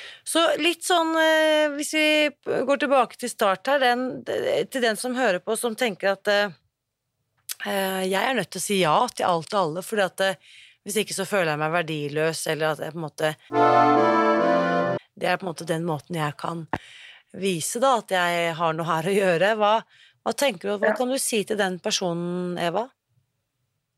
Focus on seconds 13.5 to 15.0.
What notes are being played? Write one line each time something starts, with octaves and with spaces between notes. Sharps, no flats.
B2 B3 D4 F4 A4
A3 E4 A4 D5
F3 C4 F4 B4 D5
C3 G3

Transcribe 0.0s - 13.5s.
Så litt sånn, eh, hvis vi går tilbake til start her, den, til den som hører på, som tenker at eh, jeg er nødt til å si ja til alt og alle, fordi at eh, hvis ikke så føler jeg meg verdiløs, eller at jeg på en måte,